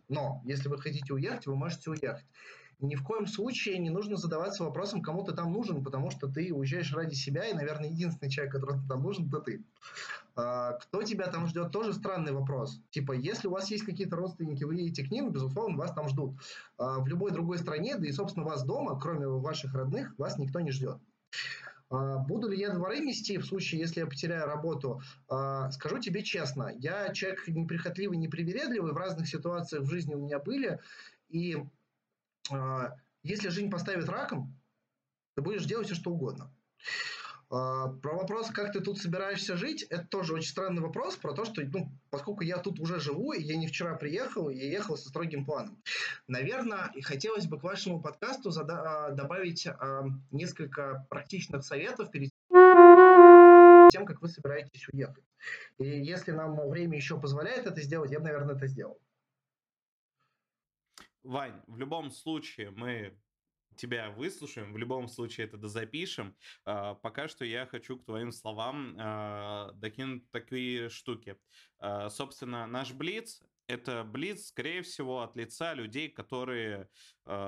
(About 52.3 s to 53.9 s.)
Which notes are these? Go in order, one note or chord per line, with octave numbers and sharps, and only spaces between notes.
F#4
F4
F#4
F4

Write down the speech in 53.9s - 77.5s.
тем, как вы собираетесь уехать. И если нам время еще позволяет это сделать, я бы, наверное, это сделал. Вань, в любом случае мы тебя выслушаем, в любом случае это дозапишем. А, пока что я хочу к твоим словам а, докинуть такие штуки. А, собственно, наш Блиц— это Блиц, скорее всего, от лица людей, которые